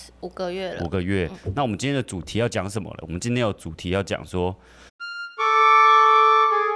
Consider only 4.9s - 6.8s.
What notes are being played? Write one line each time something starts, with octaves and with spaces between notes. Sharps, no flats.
F6
A4 C#6 D6
G#4